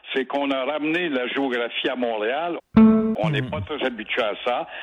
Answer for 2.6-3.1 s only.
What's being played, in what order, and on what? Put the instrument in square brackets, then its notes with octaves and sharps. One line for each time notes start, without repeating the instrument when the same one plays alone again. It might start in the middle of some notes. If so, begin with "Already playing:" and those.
[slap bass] A3